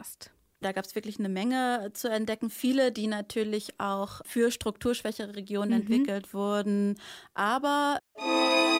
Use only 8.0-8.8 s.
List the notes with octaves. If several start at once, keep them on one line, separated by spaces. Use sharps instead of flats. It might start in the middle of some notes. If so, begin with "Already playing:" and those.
A3 C4 E4 D#6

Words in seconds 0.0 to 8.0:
hast. Da gab es wirklich eine Menge zu entdecken. Viele, die natürlich auch für strukturschwächere Regionen mhm. entwickelt wurden. Aber